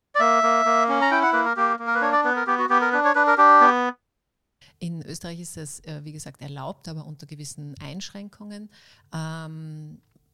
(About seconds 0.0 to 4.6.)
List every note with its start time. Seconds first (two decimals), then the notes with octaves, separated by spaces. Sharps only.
0.15 D5
0.20 A#3 E5
0.43 A#3
0.65 A#3
0.89 C#4
1.02 A#5
1.11 E4 G5
1.23 F#5
1.33 A#3 B4
1.45 A#4
1.57 A#3 G4
1.79 A#3
1.87 A#4
1.95 B4
2.01 D4 C#5
2.13 D5
2.24 B3 B4
2.36 A#4
2.47 B3 G4
2.58 F#4
2.69 B3 G4
2.81 A#4
2.92 D4 B4
3.05 C#5
3.15 D4 B4
3.27 A#4
3.38 D4 G4
3.61 B3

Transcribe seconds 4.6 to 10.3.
In Österreich ist es, wie gesagt, erlaubt, aber unter gewissen Einschränkungen. Ähm,